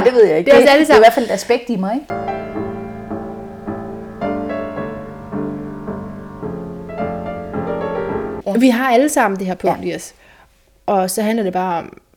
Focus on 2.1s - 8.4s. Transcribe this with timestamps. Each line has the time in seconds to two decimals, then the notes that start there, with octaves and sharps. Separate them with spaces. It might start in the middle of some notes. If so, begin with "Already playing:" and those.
Already playing: A1 A2 G3 D5 F5
2.28 E5 G5
2.55 A1 A2 G3
3.11 A1 A2 G3
3.66 A1 A2 G3
4.21 G1 G2 D3 A3 D5 F5
4.49 C#5 E5
4.76 G1 G2 D3 A3 C#5 E5
5.32 G1 G2 D3 A3
5.87 G1 G2 D3 A3
6.42 F2 C#3 F3 A3
6.89 E5
6.98 F2 C#3 F3 A3 D5 F5
7.26 D5 F5
7.54 F2 C#3 F3 A3
7.67 A#4 D5
7.81 A4 C#5
7.95 G4 A#4
8.09 F2 C#3 F3 A3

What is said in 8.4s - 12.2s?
Ja. Vi har alle sammen det her punkt Ja. i os. Og så handler det bare om,